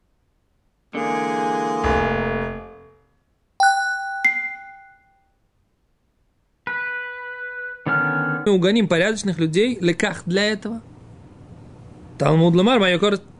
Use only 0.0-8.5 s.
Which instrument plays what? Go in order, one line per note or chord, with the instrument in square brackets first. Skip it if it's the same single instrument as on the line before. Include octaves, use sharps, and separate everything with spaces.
[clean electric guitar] D3 [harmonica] E3 G#3 G#4 [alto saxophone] A#3
[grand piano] F1
[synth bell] G5 F#6
[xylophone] C7
[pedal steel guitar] B4
D3 D#3 B3 C#4 F6